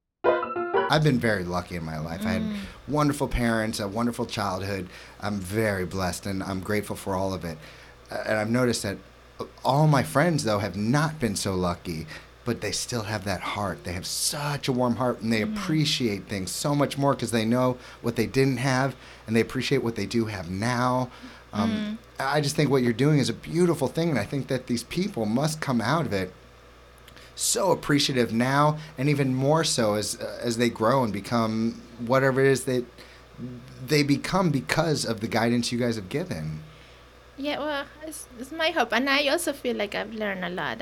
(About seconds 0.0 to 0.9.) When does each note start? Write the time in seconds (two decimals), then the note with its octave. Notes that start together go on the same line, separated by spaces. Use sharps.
0.24 F4 B4 C5 D#5
0.42 E6
0.56 F4
0.74 G4 A#4 C#5 B5 F#6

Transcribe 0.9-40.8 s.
I've been very lucky in my life. I had wonderful parents, a wonderful childhood. I'm very blessed, and I'm grateful for all of it. And I've noticed that all my friends, though, have not been so lucky. But they still have that heart. They have such a warm heart, and they appreciate things so much more because they know what they didn't have, and they appreciate what they do have now. Um, I just think what you're doing is a beautiful thing, and I think that these people must come out of it so appreciative now, and even more so as uh, as they grow and become whatever it is that they become because of the guidance you guys have given. Yeah, well, it's, it's my hope, and I also feel like I've learned a lot.